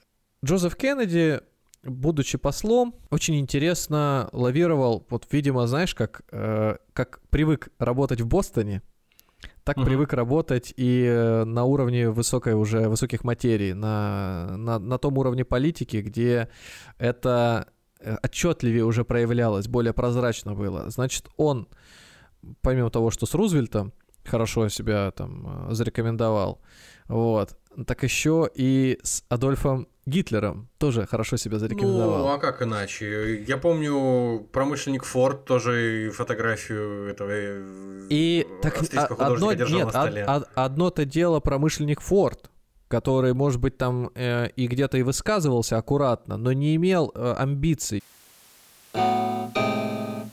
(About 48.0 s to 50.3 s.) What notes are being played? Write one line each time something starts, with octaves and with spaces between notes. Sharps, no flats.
A2 F#3 B3
A2 C3 G#3 G5 D#6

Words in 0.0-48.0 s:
Джозеф Кеннеди будучи послом, очень интересно лавировал, вот, видимо, знаешь, как, э, как привык работать в Бостоне, так угу. привык работать и э, на уровне высокой уже высоких материй, на, на, на том уровне политики, где это э, отчетливее уже проявлялось, более прозрачно было. Значит, он, помимо того, что с Рузвельтом хорошо себя там э, зарекомендовал, вот, так еще и с Адольфом Гитлером тоже хорошо себя зарекомендовал. Ну, а как иначе? Я помню промышленник Форд тоже фотографию этого э, и так, одно, держал нет, на столе. Од, одно-то дело промышленник Форд, который, может быть, там э, и где-то и высказывался аккуратно, но не имел э, амбиций